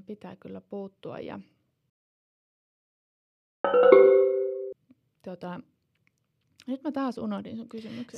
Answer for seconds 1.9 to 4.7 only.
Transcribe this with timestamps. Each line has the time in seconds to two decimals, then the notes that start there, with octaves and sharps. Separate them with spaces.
3.64 C#5
3.74 B4
3.83 C5
3.92 G4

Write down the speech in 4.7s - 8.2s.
tota, nyt mä taas unohdin sun kysymyksen.